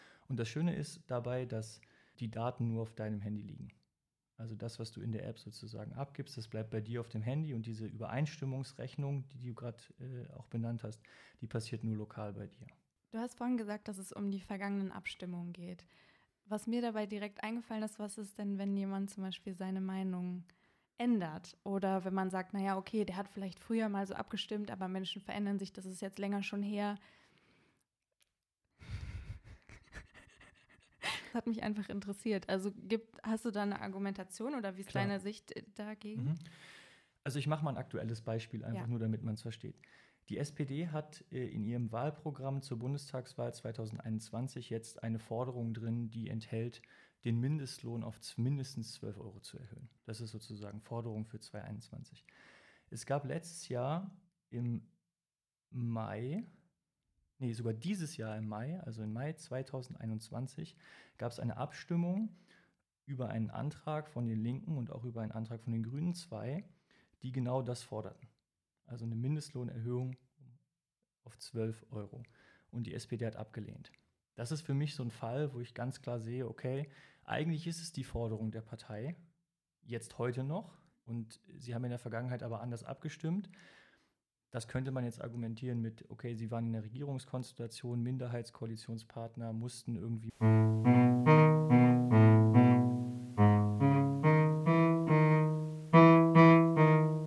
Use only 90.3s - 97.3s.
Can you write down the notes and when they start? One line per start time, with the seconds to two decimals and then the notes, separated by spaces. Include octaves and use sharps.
90.41 A2
90.85 B2
91.26 D#3
91.70 B2
92.11 A2
92.54 B2
93.38 G#2
93.80 C#3
94.23 D#3
94.66 E3
95.08 D#3
95.93 E3
96.35 E3
96.77 D#3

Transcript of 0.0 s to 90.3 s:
Und das Schöne ist dabei, dass die Daten nur auf deinem Handy liegen. Also das, was du in der App sozusagen abgibst, das bleibt bei dir auf dem Handy und diese Übereinstimmungsrechnung, die du gerade äh, auch benannt hast, die passiert nur lokal bei dir. Du hast vorhin gesagt, dass es um die vergangenen Abstimmungen geht. Was mir dabei direkt eingefallen ist, was ist denn, wenn jemand zum Beispiel seine Meinung ändert oder wenn man sagt, naja, okay, der hat vielleicht früher mal so abgestimmt, aber Menschen verändern sich, das ist jetzt länger schon her. Hat mich einfach interessiert. Also gibt, hast du da eine Argumentation oder wie ist Klar. deine Sicht äh, dagegen? Mhm. Also ich mache mal ein aktuelles Beispiel, einfach ja. nur damit man es versteht. Die SPD hat äh, in ihrem Wahlprogramm zur Bundestagswahl 2021 jetzt eine Forderung drin, die enthält, den Mindestlohn auf mindestens 12 Euro zu erhöhen. Das ist sozusagen Forderung für 2021. Es gab letztes Jahr im Mai nee, sogar dieses Jahr im Mai, also im Mai 2021, gab es eine Abstimmung über einen Antrag von den Linken und auch über einen Antrag von den Grünen 2, die genau das forderten. Also eine Mindestlohnerhöhung auf 12 Euro. Und die SPD hat abgelehnt. Das ist für mich so ein Fall, wo ich ganz klar sehe, okay, eigentlich ist es die Forderung der Partei, jetzt heute noch, und sie haben in der Vergangenheit aber anders abgestimmt. Das könnte man jetzt argumentieren mit, okay, sie waren in der Regierungskonstellation, Minderheitskoalitionspartner, mussten irgendwie